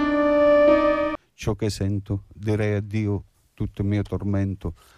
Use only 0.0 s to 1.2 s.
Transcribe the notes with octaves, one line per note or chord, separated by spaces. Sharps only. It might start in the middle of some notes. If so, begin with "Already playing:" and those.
Already playing: D4 D#4 D5
D#4